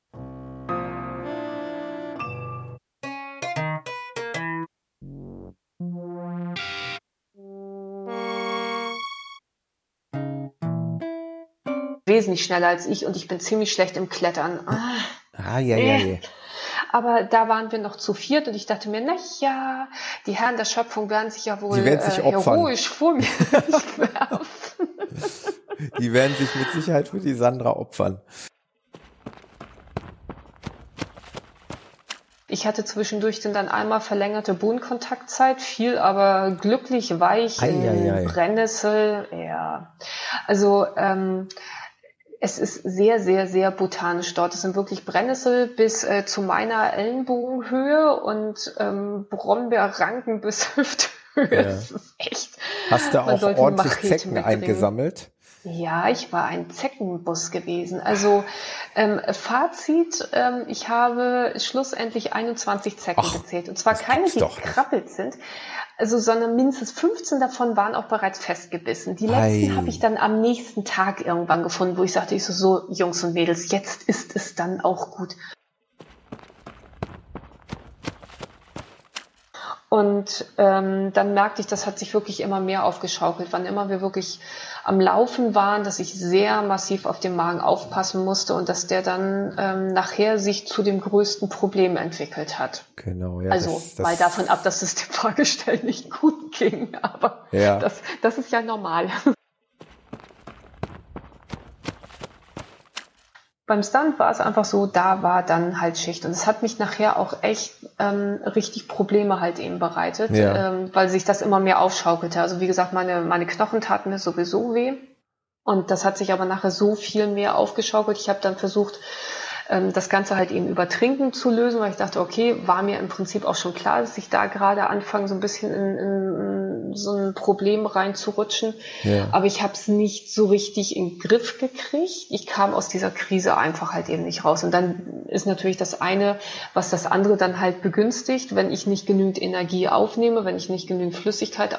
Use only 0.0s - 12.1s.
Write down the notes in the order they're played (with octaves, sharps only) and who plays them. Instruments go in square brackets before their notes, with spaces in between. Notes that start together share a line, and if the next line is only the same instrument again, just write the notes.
[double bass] C2
[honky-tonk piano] A#2 F3 D#6
[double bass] D4 E4
[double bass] G1 B2 [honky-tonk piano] D6 E7
[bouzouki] C#4
F4
D#3
B4
A#3
E3
[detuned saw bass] F#1
F3
[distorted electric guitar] G4 F5
[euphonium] G3
[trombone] A#3 [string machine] C#6
[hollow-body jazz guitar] C#3 D#4
A#2 E3
E4
C4 C#4 D5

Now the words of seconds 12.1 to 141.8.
wesentlich schneller als ich und ich bin ziemlich schlecht im Klettern. Ah, ja, ja, ja. Aber da waren wir noch zu viert und ich dachte mir, na ja, die Herren der Schöpfung werden sich ja wohl sich äh, heroisch vor mir werfen. Die werden sich mit Sicherheit für die Sandra opfern. Ich hatte zwischendurch dann einmal verlängerte Bodenkontaktzeit, viel aber glücklich weich ei, in. Brennnessel. Ja. Also ähm, es ist sehr, sehr, sehr botanisch dort. Es sind wirklich Brennnessel bis äh, zu meiner Ellenbogenhöhe und ähm, Brombeerranken bis Hüfthöhe. Ja. Das ist echt. Hast du auch ordentlich Zecken mitbringen. eingesammelt? Ja, ich war ein Zeckenbus gewesen. Also ähm, Fazit, ähm, ich habe schlussendlich 21 Zecken Ach, gezählt. Und zwar keine, die gekrabbelt sind, also, sondern mindestens 15 davon waren auch bereits festgebissen. Die letzten habe ich dann am nächsten Tag irgendwann gefunden, wo ich sagte, ich so, so, Jungs und Mädels, jetzt ist es dann auch gut. Und ähm, dann merkte ich, das hat sich wirklich immer mehr aufgeschaukelt. Wann immer wir wirklich am Laufen waren, dass ich sehr massiv auf den Magen aufpassen musste und dass der dann ähm, nachher sich zu dem größten Problem entwickelt hat. Genau, ja. Also das, das mal davon ab, dass es dem Fragestellen nicht gut ging, aber ja. das, das ist ja normal. Beim Stunt war es einfach so, da war dann halt Schicht. Und es hat mich nachher auch echt ähm, richtig Probleme halt eben bereitet, ja. ähm, weil sich das immer mehr aufschaukelte. Also wie gesagt, meine, meine Knochen taten mir sowieso weh. Und das hat sich aber nachher so viel mehr aufgeschaukelt. Ich habe dann versucht, das Ganze halt eben über Trinken zu lösen, weil ich dachte, okay, war mir im Prinzip auch schon klar, dass ich da gerade anfange, so ein bisschen in, in so ein Problem reinzurutschen. Ja. Aber ich habe es nicht so richtig in den Griff gekriegt. Ich kam aus dieser Krise einfach halt eben nicht raus. Und dann ist natürlich das eine, was das andere dann halt begünstigt. Wenn ich nicht genügend Energie aufnehme, wenn ich nicht genügend Flüssigkeit